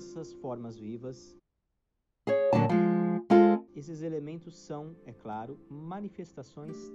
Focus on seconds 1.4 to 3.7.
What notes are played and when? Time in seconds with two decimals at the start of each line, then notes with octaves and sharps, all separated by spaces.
2.27 G#4 C#5
2.53 A#2 D3 F#3 D4 A5
2.69 F3 G#3
3.30 G#3 C4 F4 A4